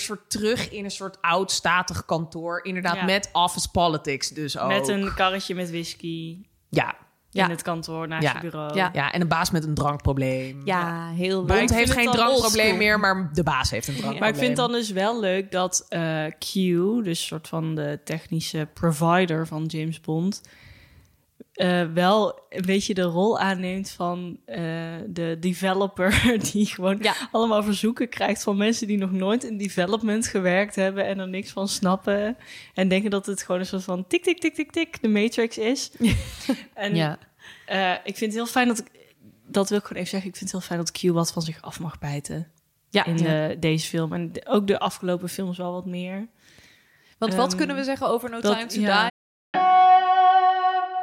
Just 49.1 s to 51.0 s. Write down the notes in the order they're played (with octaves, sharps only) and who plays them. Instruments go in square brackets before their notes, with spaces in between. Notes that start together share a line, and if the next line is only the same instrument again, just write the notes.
[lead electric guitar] F#4